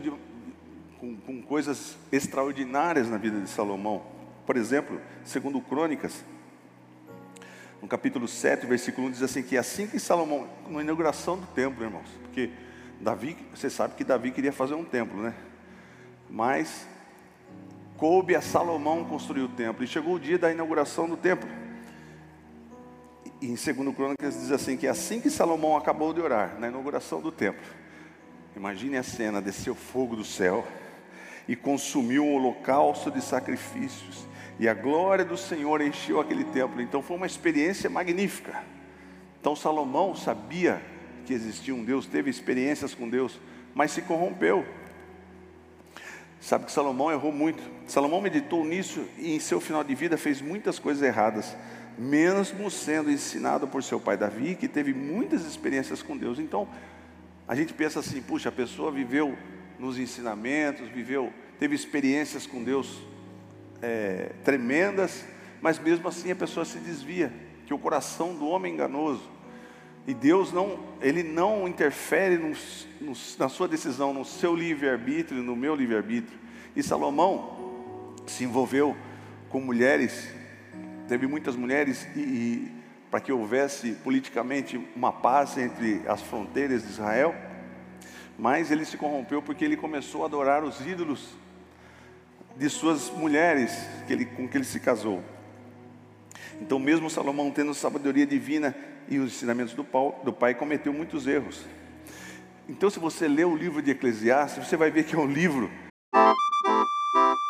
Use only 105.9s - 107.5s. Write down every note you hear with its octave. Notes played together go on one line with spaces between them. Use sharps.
A3 C4 E4 G4 A5
C6
D6
D6
A3 C4 E4 G4 D6
C4 E4 G4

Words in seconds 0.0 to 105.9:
de, com, com, coisas extraordinárias na vida de Salomão. Por exemplo, segundo Crônicas, no capítulo 7, versículo 1, diz assim, que assim que Salomão, na inauguração do templo, irmãos, porque Davi, você sabe que Davi queria fazer um templo, né? Mas coube a Salomão construir o templo, e chegou o dia da inauguração do templo em 2 Crônicas diz assim: que assim que Salomão acabou de orar, na inauguração do templo, imagine a cena: desceu fogo do céu e consumiu um holocausto de sacrifícios, e a glória do Senhor encheu aquele templo. Então foi uma experiência magnífica. Então Salomão sabia que existia um Deus, teve experiências com Deus, mas se corrompeu. Sabe que Salomão errou muito. Salomão meditou nisso e em seu final de vida fez muitas coisas erradas mesmo sendo ensinado por seu pai Davi, que teve muitas experiências com Deus. Então, a gente pensa assim: puxa, a pessoa viveu nos ensinamentos, viveu, teve experiências com Deus é, tremendas, mas mesmo assim a pessoa se desvia, que o coração do homem é enganoso. E Deus não, Ele não interfere na sua decisão, no seu livre-arbítrio, no meu livre-arbítrio. E Salomão se envolveu com mulheres, teve muitas mulheres, e, e para que houvesse politicamente uma paz entre as fronteiras de Israel, mas ele se corrompeu porque ele começou a adorar os ídolos de suas mulheres que ele, com que ele se casou. Então, mesmo Salomão tendo sabedoria divina e os ensinamentos do, do pai, cometeu muitos erros. Então, se você lê o livro de Eclesiastes, você vai ver que é um livro